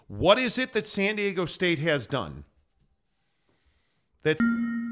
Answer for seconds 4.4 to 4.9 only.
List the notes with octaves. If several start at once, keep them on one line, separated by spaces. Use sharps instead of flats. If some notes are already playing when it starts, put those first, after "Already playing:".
Already playing: A#3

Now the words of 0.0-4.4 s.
what is it that San Diego State has done that